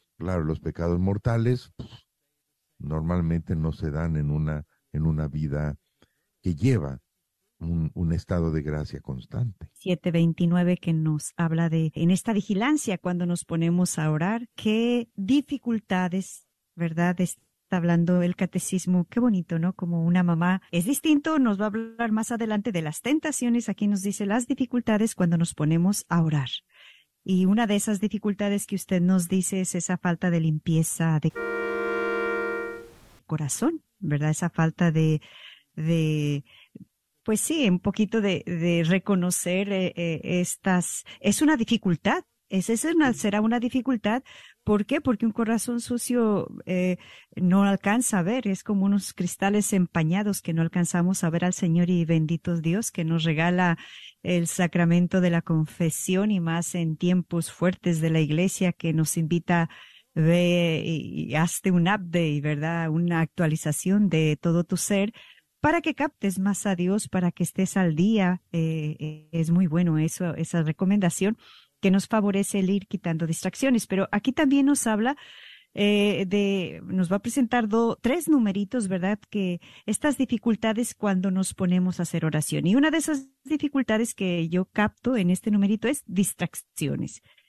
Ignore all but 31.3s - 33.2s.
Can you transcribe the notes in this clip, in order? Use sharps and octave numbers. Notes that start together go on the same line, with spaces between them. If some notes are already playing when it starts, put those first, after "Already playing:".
G#3 E4 F4 G4 A#4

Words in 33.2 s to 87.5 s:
corazón, ¿verdad? Esa falta de, de, pues sí, un poquito de, de reconocer eh, eh, estas, es una dificultad. Esa es una, será una dificultad. ¿Por qué? Porque un corazón sucio eh, no alcanza a ver. Es como unos cristales empañados que no alcanzamos a ver al Señor y bendito Dios que nos regala el sacramento de la confesión y más en tiempos fuertes de la iglesia que nos invita ve y hazte un update, ¿verdad? Una actualización de todo tu ser para que captes más a Dios, para que estés al día. Eh, es muy bueno eso, esa recomendación que nos favorece el ir quitando distracciones. Pero aquí también nos habla eh, de, nos va a presentar do, tres numeritos, ¿verdad? Que estas dificultades cuando nos ponemos a hacer oración. Y una de esas dificultades que yo capto en este numerito es distracciones.